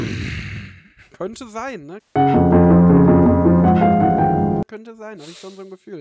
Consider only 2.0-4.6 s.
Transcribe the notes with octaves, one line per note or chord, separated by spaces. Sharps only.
C#3 F#5
F2
F2
F3
C#3
F2
F2
F3
G#2 F#5
G#3 F5
A1 F#5
D#3 G5
G#2